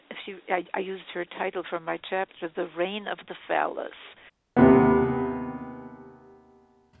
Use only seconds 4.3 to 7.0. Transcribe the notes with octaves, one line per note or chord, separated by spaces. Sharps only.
D#2 C3 B3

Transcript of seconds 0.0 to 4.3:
she, I, I used her title for my chapter, "The Reign of the Phallus,"